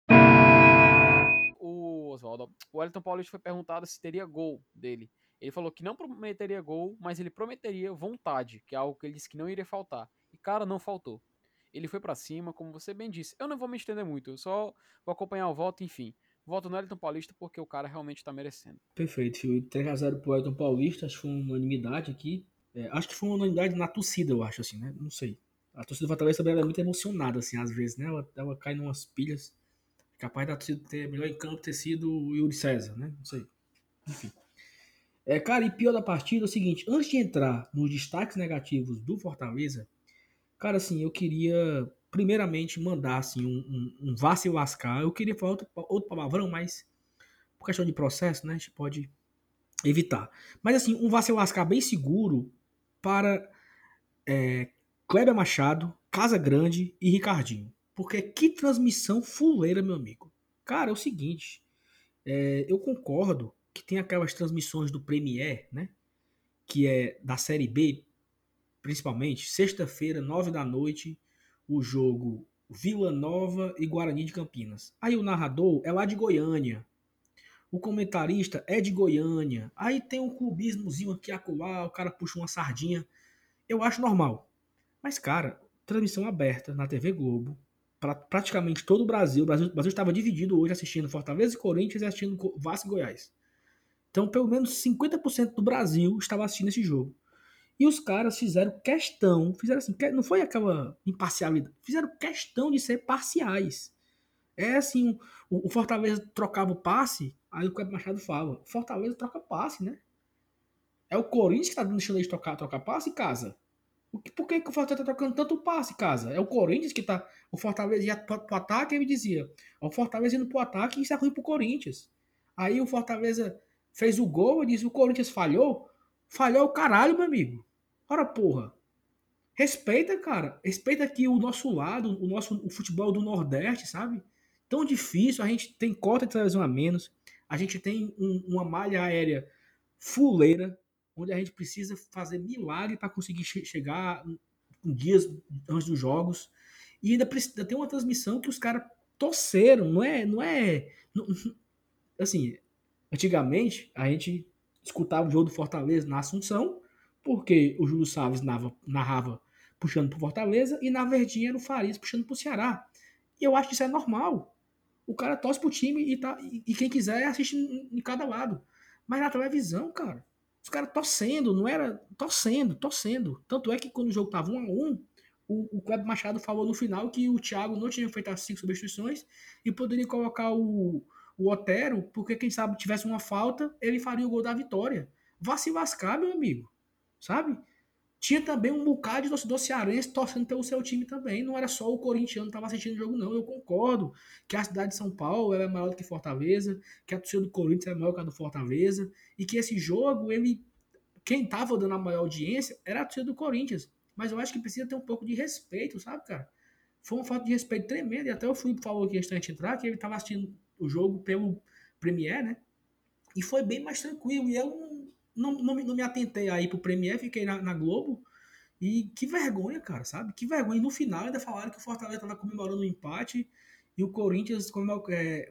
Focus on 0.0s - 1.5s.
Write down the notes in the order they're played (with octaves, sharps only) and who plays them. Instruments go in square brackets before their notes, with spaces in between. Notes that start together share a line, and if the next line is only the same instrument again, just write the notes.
[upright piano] G1 C2 [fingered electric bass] A#3 [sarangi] E4 [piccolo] D#7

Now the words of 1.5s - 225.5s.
o Oswaldo, o Wellington Paulista foi perguntado se teria gol dele. Ele falou que não prometeria gol, mas ele prometeria vontade, que é algo que ele disse que não iria faltar. E cara, não faltou. Ele foi para cima, como você bem disse. Eu não vou me estender muito, eu só vou acompanhar o voto, enfim. Voto no Elton Paulista porque o cara realmente tá merecendo. Perfeito, 3x0 pro Elton Paulista, acho que foi uma unanimidade aqui. É, acho que foi uma unanimidade na torcida, eu acho, assim, né? Não sei. A torcida do Fortaleza também é muito emocionada, assim, às vezes, né? Ela, ela cai umas pilhas. Capaz da torcida ter melhor em campo ter sido o Yuri César, né? Não sei. Enfim. É, cara, e pior da partida é o seguinte: antes de entrar nos destaques negativos do Fortaleza, cara, assim, eu queria primeiramente mandar assim, um, um, um vá se lascar. Eu queria falar outro, outro palavrão, mas por questão de processo, né, a gente pode evitar. Mas assim, um vá se lascar bem seguro para é, Kleber Machado, Casa Grande e Ricardinho. Porque que transmissão fuleira, meu amigo. Cara, é o seguinte, é, eu concordo que tem aquelas transmissões do Premier, né? Que é da Série B, principalmente, sexta-feira, nove da noite, o jogo Vila Nova e Guarani de Campinas. Aí o narrador é lá de Goiânia. O comentarista é de Goiânia. Aí tem um clubismozinho aqui acolá, o cara puxa uma sardinha. Eu acho normal. Mas, cara, transmissão aberta na TV Globo, para praticamente todo o Brasil. O Brasil, o Brasil estava dividido hoje assistindo Fortaleza e Corinthians e assistindo Vasco e Goiás. Então, pelo menos 50% do Brasil estava assistindo esse jogo. E os caras fizeram questão, fizeram assim, não foi aquela imparcialidade, fizeram questão de ser parciais. É assim, o, o Fortaleza trocava o passe, aí o Cleber Machado fala, Fortaleza troca passe, né? É o Corinthians que está deixando eles trocar, trocar passe, casa. Por que, que o Fortaleza está trocando tanto passe, casa? É o Corinthians que está. O Fortaleza ia para o ataque, ele dizia. O Fortaleza indo para o ataque e isso é ruim para o Corinthians. Aí o Fortaleza fez o gol e disse: o Corinthians falhou. Falhou o caralho, meu amigo. Ora, porra. Respeita, cara. Respeita aqui o nosso lado, o nosso o futebol do Nordeste, sabe? Tão difícil, a gente tem cota de televisão a menos, a gente tem um, uma malha aérea fuleira, onde a gente precisa fazer milagre para conseguir che chegar dias antes dos jogos. E ainda precisa ter uma transmissão que os caras torceram, não é, não é, não, assim, antigamente a gente escutava o jogo do Fortaleza na Assunção, porque o Júlio Salles narrava, narrava puxando pro Fortaleza e na Verdinha era o Farias puxando pro Ceará. E eu acho que isso é normal. O cara torce pro time e, tá, e, e quem quiser assiste em, em, cada lado. Mas na televisão, cara, os caras torcendo, não era torcendo, torcendo. Tanto é que quando o jogo tava 1 a 1 o, o Kleber Machado falou no final que o Thiago não tinha feito as cinco substituições e poderia colocar o, o Otero, porque quem sabe tivesse uma falta, ele faria o gol da vitória. Vá se lascar, meu amigo. Sabe? Tinha também um bocado de torcedor cearense torcendo pelo seu time também. Não era só o corintiano que estava assistindo o jogo, não. Eu concordo que a cidade de São Paulo é maior do que Fortaleza, que a torcida do Corinthians é maior que a do Fortaleza, e que esse jogo, ele. Quem estava dando a maior audiência era a torcida do Corinthians. Mas eu acho que precisa ter um pouco de respeito, sabe, cara? Foi uma falta de respeito tremenda. E até o Felipe falou aqui antes de entrar que ele estava assistindo o jogo pelo Premiere, né? E foi bem mais tranquilo. E eu não, não, não me atentei aí pro Premier, fiquei na, na, Globo. E que vergonha, cara, sabe? Que vergonha. E no final ainda falaram que o Fortaleza tava comemorando o um empate e o Corinthians é,